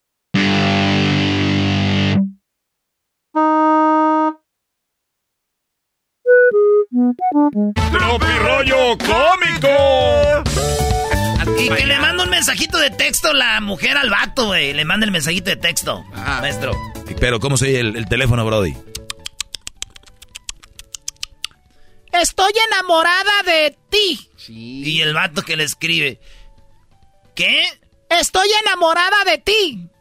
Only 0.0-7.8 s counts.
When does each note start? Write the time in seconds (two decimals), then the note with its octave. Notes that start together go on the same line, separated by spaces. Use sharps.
0.35 G2 D3
3.35 D#4
6.26 B4
6.53 G#4
6.93 B3
7.20 F#5
7.33 D4
7.54 G#3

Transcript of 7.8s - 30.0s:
Tropirollo Cómico. Y que le manda un mensajito de texto la mujer al vato, güey. Le manda el mensajito de texto, maestro. Pero, ¿cómo se oye el, el teléfono, Brody? Estoy enamorada de ti. Y el vato que le escribe, ¿qué? Estoy enamorada de ti.